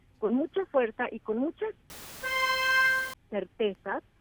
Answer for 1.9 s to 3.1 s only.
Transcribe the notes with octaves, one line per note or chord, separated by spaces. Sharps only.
C5 C6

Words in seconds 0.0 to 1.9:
con mucha fuerza y con muchas